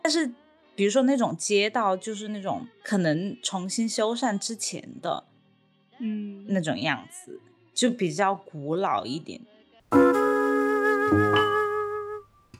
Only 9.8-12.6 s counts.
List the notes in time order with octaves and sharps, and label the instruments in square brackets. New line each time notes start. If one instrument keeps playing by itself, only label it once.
[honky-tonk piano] C#4 B4 E6 [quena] F4
[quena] G#4
[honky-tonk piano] G#2
D6 F#7